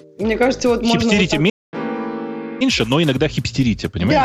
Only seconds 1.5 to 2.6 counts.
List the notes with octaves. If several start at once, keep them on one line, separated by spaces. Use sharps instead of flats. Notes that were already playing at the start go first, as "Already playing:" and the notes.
E3 A3 A#3 C#4 G4 B4